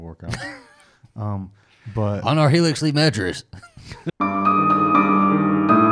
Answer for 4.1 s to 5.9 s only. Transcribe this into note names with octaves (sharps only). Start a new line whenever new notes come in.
G2 D6
D#6
D#3
D#6
G2 D6
D#3
A2 D#6